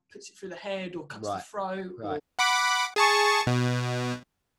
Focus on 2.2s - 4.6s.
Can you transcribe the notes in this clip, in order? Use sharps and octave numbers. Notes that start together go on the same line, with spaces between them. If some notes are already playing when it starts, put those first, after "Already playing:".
F#5 B5 D6
G#4 A5 C#6
B2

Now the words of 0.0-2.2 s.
puts it through the head or cuts Right, the throat, right.